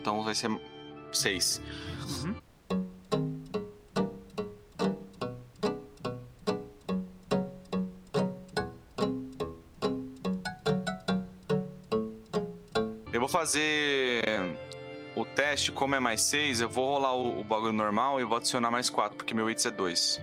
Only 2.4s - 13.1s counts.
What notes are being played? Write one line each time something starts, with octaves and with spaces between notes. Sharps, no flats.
F#2
D#3 G#3 C4
G#2
E3 G3 A#3 D4
G#2
E3 G3 A#3 D4
B2
G#3 B3 D4
B2
G#3 B3 D4
F#2
C#3 F#3 B3 D#4
F#2
C#3 F#3 B3 D#4
E2 F#5 G#5
B2 G#3 C4
E2
B2 G#3 C4
F#2
F#5 G#5
D3 F#3 F5 G5
E5 F#5
F#2 F5 G5
D3 F#3
A2
F3 G#3
A2 F5 G5